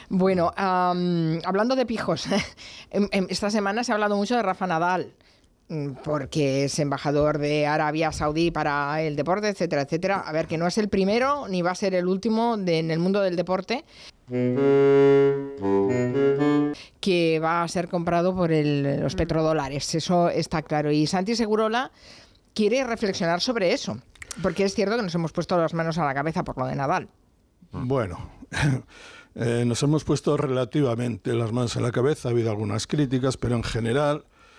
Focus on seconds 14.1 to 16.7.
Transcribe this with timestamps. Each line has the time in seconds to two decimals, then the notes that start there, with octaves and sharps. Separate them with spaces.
14.30 B2
14.56 C#3
15.60 G2
15.86 B2
16.12 C#3
16.39 D3